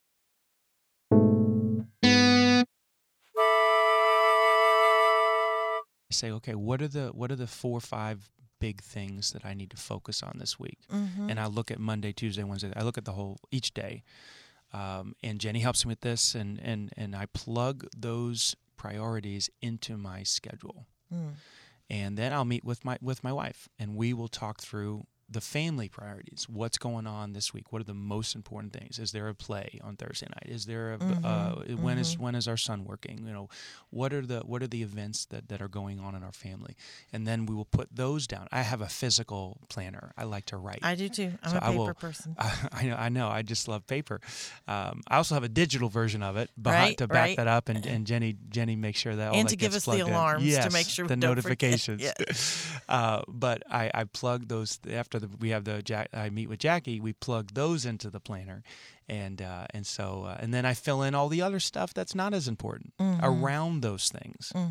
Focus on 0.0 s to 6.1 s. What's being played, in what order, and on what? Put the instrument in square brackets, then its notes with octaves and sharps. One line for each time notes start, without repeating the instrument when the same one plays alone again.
[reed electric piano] G#2 B2 A3
[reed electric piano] G#2 [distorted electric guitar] B3
[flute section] A4 E5 B5 D6